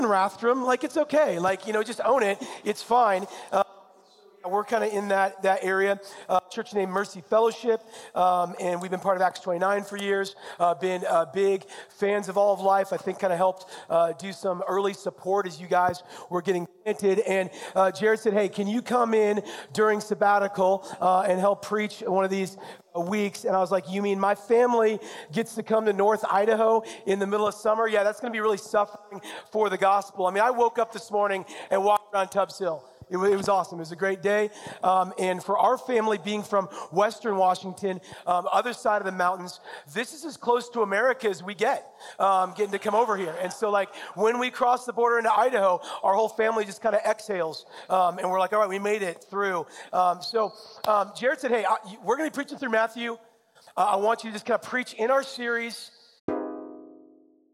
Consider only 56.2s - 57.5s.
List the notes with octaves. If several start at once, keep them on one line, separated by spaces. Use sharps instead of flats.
C4 D#4 F4 G4 G#4 B4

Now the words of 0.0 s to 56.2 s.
in Rathdrum, like it's okay. Like, you know, just own it. It's fine. Uh, we're kind of in that, that area. Uh, church named Mercy Fellowship, um, and we've been part of Acts 29 for years. Uh, been uh, big fans of All of Life. I think kind of helped uh, do some early support as you guys were getting planted. And uh, Jared said, "Hey, can you come in during sabbatical uh, and help preach one of these weeks?" And I was like, "You mean my family gets to come to North Idaho in the middle of summer? Yeah, that's going to be really suffering for the gospel. I mean, I woke up this morning and walked around Tubbs Hill." It, it was awesome. It was a great day. Um, and for our family being from Western Washington, um, other side of the mountains, this is as close to America as we get, um, getting to come over here. And so, like, when we cross the border into Idaho, our whole family just kind of exhales. Um, and we're like, all right, we made it through. Um, so, um, Jared said, hey, I, we're going to be preaching through Matthew. Uh, I want you to just kind of preach in our series.